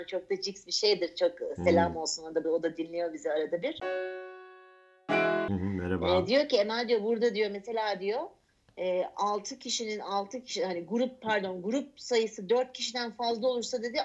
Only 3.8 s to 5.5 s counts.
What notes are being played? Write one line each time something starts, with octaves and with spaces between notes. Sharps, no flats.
F#4 C#5
E3 G#3 E4 F#4 F#6 D7